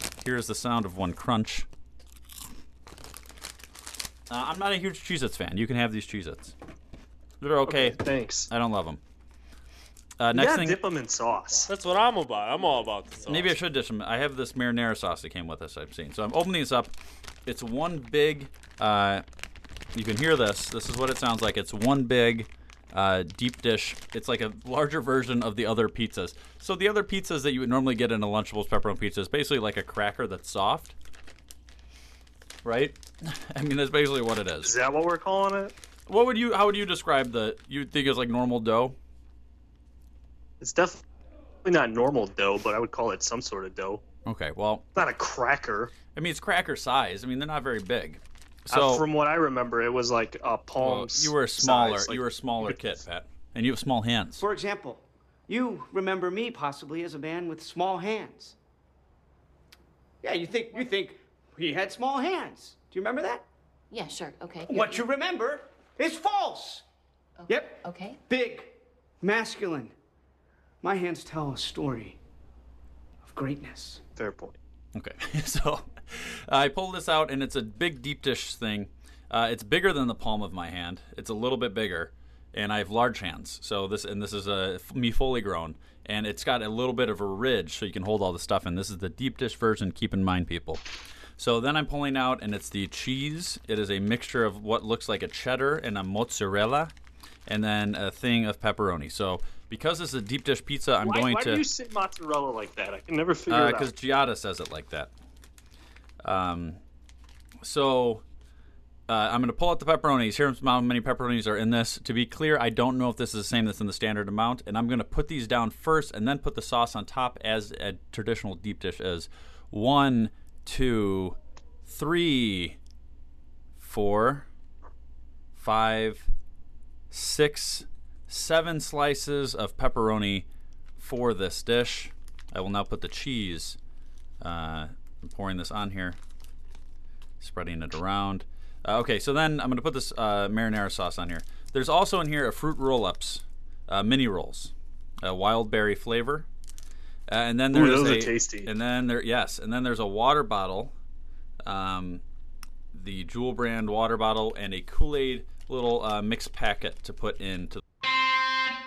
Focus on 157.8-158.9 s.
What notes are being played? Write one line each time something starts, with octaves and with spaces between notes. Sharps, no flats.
C4 C6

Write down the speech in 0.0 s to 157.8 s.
Here's the sound of one crunch. Uh, I'm not a huge Cheez Its fan. You can have these Cheez Its. They're okay. Thanks. I don't love them. Uh, next gotta thing, dip them in sauce. That's what I'm about. I'm all about the sauce. maybe I should dish them. I have this marinara sauce that came with this. I've seen. So I'm opening this up. It's one big. Uh, you can hear this. This is what it sounds like. It's one big uh, deep dish. It's like a larger version of the other pizzas. So the other pizzas that you would normally get in a Lunchables pepperoni pizza is basically like a cracker that's soft, right? I mean, that's basically what it Is is. that what we're calling it? What would you? How would you describe the? You think it's like normal dough? It's definitely not normal dough, but I would call it some sort of dough. Okay. Well, It's not a cracker. I mean, it's cracker size. I mean, they're not very big. So So from what I remember, it was like a palm. well, you were a smaller. size, like- you were a smaller kid, Pat, and you have small hands. For example, you remember me possibly as a man with small hands. Yeah, you think you think he had small hands. Do you remember that? Yeah, sure. Okay. What you remember is false. Yep. Okay. Big, masculine. My hands tell a story of greatness. Fair point. Okay, so I pulled this out, and it's a big deep dish thing. Uh, it's bigger than the palm of my hand. It's a little bit bigger, and I have large hands. So this and this is a me fully grown, and it's got a little bit of a ridge, so you can hold all the stuff in. This is the deep dish version. Keep in mind, people. So then I'm pulling out, and it's the cheese. It is a mixture of what looks like a cheddar and a mozzarella, and then a thing of pepperoni. So because this is a deep dish pizza, I'm why going why to do you say mozzarella like that? I can never figure it because. Giada says it like that. Um, so uh, I'm going to pull out the pepperonis. Here's how many pepperonis are in this. To be clear, I don't know if this is the same that's in the standard amount, and I'm going to put these down first and then put the sauce on top as a traditional deep dish is. One, two, three, four, five, six, seven slices of pepperoni for this dish. I will now put the cheese. Uh, I'm pouring this on here, spreading it around. Uh, okay, so then I'm going to put this uh, marinara sauce on here. There's also in here a fruit roll-ups, uh, mini rolls, a wild berry flavor, uh, and then Ooh, there's those are a, tasty. And then there, yes, and then there's a water bottle, um, the Jewel brand water bottle, and a Kool-Aid little uh, mixed packet to put into